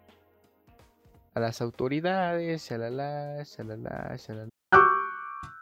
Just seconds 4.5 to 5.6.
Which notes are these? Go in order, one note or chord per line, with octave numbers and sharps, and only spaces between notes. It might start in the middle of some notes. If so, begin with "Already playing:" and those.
C#6 D6 E6 F#6 G6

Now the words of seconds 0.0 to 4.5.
a las autoridades.